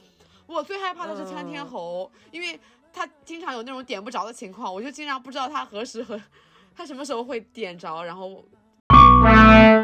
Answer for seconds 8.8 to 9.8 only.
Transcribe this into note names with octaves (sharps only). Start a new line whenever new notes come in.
B1 B3 C#6 D6
A3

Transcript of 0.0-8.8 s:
我最害怕的是窜天猴，因为它经常有那种点不着的情况，我就经常不知道它何时和它什么时候会点着，然后